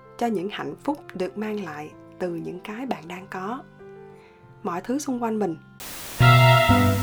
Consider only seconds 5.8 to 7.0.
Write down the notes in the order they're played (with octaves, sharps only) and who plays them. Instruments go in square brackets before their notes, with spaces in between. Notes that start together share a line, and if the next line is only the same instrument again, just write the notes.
[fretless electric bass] B2 [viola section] E5 F5 A#5
[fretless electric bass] G2 B3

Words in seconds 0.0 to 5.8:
cho những hạnh phúc được mang lại từ những cái bạn đang có. Mọi thứ xung quanh mình